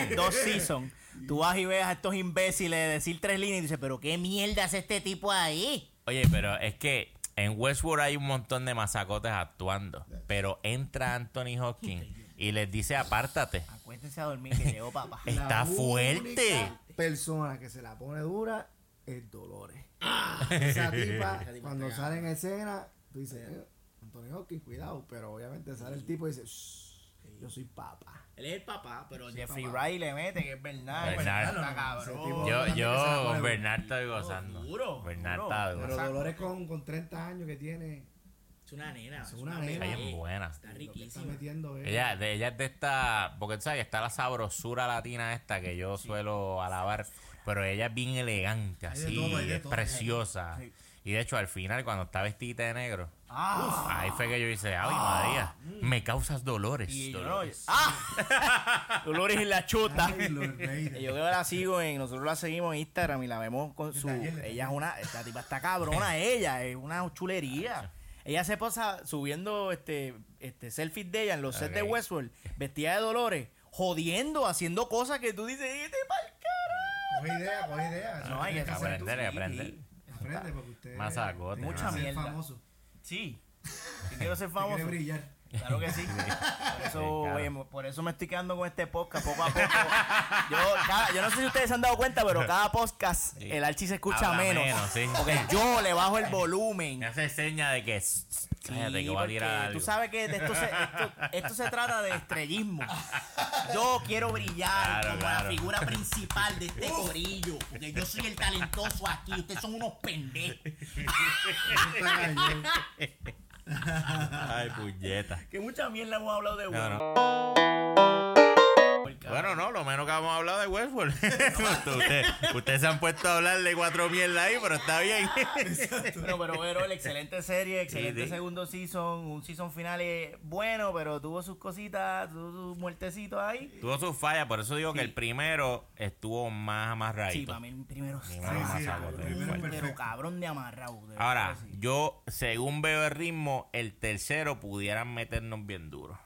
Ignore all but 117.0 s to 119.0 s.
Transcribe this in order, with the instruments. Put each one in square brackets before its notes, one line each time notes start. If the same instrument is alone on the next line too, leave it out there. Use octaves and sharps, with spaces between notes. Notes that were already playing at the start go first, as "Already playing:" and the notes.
Already playing: [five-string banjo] D#3
B3
E3
G3
D4 G#4 A#4
A#4 C5
B3 C#5 D#5